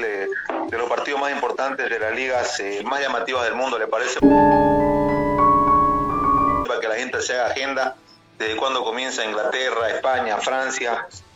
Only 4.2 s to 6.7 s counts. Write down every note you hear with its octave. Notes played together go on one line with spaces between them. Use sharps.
D3 G#3 D4 G#5
A5
G#5
G#5
B5
B5
C#6
C#6
D6
C#6
D6
B5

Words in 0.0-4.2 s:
de los partidos más importantes de las ligas eh, más llamativas del mundo, ¿le parece?